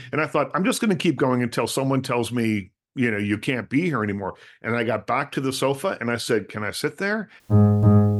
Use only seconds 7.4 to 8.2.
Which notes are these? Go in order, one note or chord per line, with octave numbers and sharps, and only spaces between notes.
G#2
G#2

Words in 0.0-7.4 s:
And I thought, I'm just going to keep going until someone tells me, you know, you can't be here anymore. And I got back to the sofa and I said, Can I sit there?